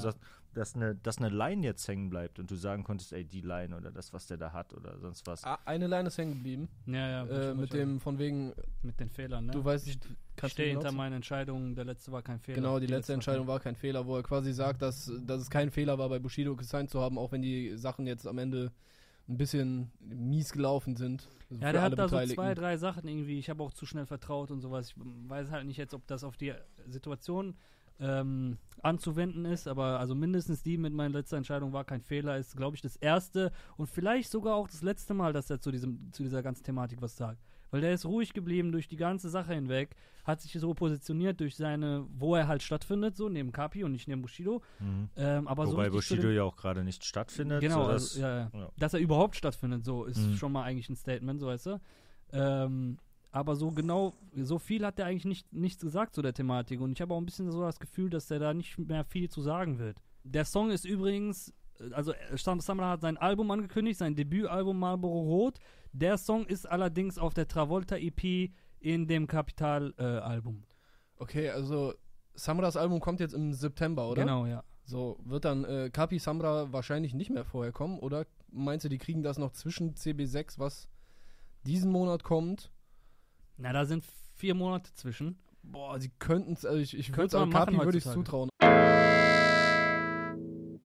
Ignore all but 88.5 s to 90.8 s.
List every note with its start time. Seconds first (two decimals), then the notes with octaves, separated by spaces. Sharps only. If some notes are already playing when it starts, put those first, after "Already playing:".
88.62 E2 A2 E4 D#5 F5